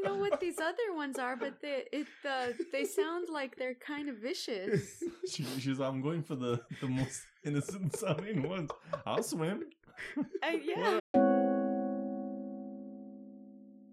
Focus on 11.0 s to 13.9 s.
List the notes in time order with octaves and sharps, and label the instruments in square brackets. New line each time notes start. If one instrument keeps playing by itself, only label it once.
[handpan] G#3 B3 C4 E4 C#5 F#5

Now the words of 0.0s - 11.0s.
know what these other ones are, but they it uh, they sound like they're kind of vicious. she, she's I'm going for the, the most innocent sounding ones. I'll swim. Uh, yeah.